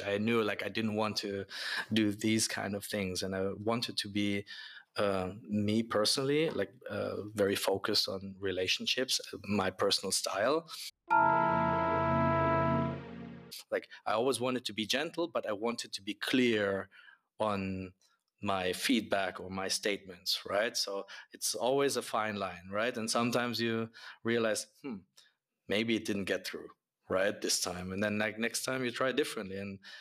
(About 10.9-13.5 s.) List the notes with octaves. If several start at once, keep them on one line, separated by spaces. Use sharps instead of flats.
F2 C#3 A#3 E4 A5 A#5 F6